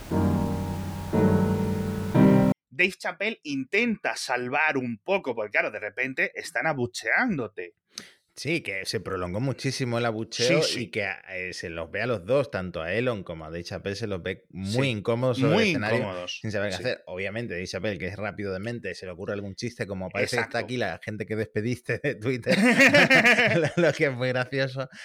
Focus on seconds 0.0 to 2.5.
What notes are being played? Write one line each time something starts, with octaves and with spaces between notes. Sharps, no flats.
F#2 D#3 G3 A#3
G2 D#3 F#3 A3
C3 D#3 G3 C4